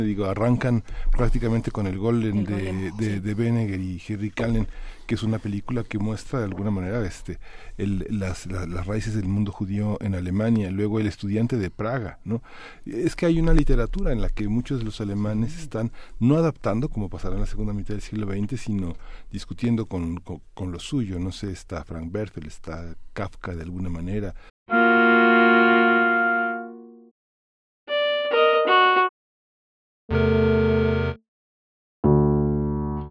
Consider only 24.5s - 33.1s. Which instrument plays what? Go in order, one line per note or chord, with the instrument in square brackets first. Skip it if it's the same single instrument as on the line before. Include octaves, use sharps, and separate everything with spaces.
[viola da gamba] A#3 F4 F#4 [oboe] F5
[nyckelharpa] D5
A#4 D#5
F#4
[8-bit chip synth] E2 C3 A#4 [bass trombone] A3
[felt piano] D2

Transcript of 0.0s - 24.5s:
Digo, arrancan prácticamente con el Golden, de, de, de, Benegger y Henry Callen, que es una película que muestra de alguna manera este el, las, las raíces del mundo judío en Alemania, luego el estudiante de Praga, ¿no? Es que hay una literatura en la que muchos de los alemanes están no adaptando, como pasará en la segunda mitad del siglo XX, sino discutiendo con, con, lo suyo, no sé, está Frank Bertel, está Kafka de alguna manera,